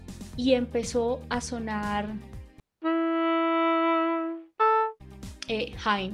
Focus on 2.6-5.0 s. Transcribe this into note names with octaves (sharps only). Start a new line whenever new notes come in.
E4
A4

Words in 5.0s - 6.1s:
eh,